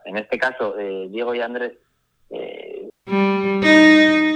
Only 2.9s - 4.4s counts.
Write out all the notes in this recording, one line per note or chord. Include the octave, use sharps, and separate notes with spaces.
G3
D#4